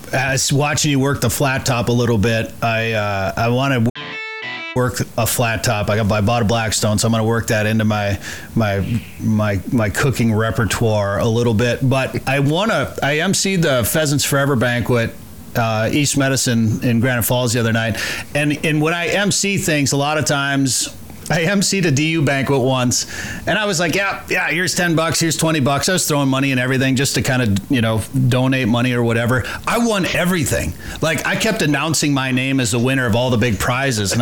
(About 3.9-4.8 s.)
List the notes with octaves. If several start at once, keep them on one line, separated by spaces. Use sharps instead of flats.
F2 D3
A4
B2 E4
E4